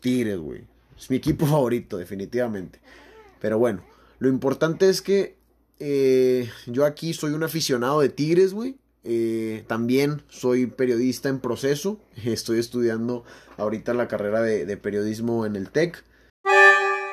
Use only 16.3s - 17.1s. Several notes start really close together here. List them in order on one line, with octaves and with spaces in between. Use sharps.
G4 G#5 D5 G5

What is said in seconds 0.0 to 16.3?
Tigres, güey. Es mi equipo favorito, definitivamente. Pero bueno, lo importante es que eh, yo aquí soy un aficionado de Tigres, güey. Eh, también soy periodista en proceso. Estoy estudiando ahorita la carrera de, periodismo en el TEC.